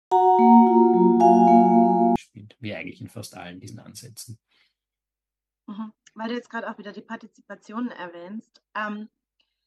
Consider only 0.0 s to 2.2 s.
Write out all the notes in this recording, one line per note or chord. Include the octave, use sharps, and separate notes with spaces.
F#4 F#5 A#5
A#3
F4
F#3
F#4 F5 G#5
A#3